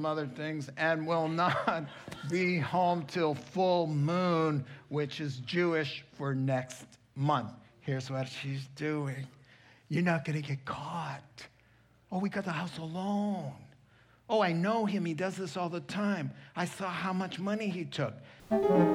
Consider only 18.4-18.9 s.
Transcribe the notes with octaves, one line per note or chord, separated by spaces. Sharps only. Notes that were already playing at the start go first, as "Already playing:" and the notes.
A3 G4
G#4
F#3
F3 D#4